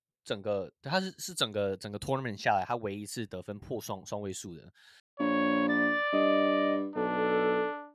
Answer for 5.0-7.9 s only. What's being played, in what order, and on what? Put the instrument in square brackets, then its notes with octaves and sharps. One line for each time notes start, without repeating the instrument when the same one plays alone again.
[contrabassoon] A#1 [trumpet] C#5
[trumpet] D5 [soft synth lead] A6
[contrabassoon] G2 [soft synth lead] D#5
[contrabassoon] B1 [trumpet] D4 [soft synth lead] A4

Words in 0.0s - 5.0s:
整个他是是整个整个 tournament 下来他唯一一次得分破双双位数的。